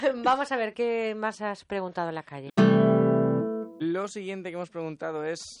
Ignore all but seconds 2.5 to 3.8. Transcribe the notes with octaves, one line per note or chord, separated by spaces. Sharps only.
C3 E3 G3 A3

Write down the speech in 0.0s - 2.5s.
vamos a ver, ¿qué más has preguntado en la calle?